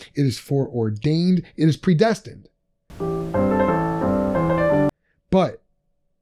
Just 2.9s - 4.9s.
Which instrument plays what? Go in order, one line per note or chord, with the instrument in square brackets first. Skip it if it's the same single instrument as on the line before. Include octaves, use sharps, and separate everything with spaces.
[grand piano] A1 G4
G2 G3 C4 C5
A4
C5
A1 A4
G2 G3 C4
E2 C5
C5
D5
D3 G3 D4 D5